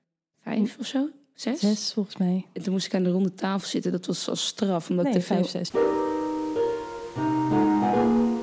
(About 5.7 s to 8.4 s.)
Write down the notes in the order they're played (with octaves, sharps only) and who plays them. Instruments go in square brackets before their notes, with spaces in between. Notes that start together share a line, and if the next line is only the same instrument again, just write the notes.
[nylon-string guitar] C4 D#4 G4 A#4 B4 D5
F4 A#4 C#5
C3 D#4
G#3 D#4 F4 A4 F#5
B2 C4 F4 F#5 G#5
A#3 F4 G#4 B4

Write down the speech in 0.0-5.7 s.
Vijf of zo? Zes? Zes, volgens mij. En toen moest ik aan de ronde tafel zitten. Dat was als straf. Omdat nee, vijf, zes.